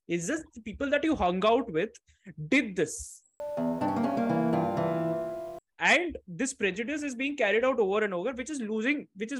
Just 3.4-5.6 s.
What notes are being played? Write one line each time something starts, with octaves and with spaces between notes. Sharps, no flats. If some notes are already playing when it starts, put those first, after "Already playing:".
Already playing: D4
E2
G2 D4
C#4
A#3
G2 C#4
A#3
E3
G2 F4
E3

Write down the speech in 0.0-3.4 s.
It's just the people that you hung out with did this.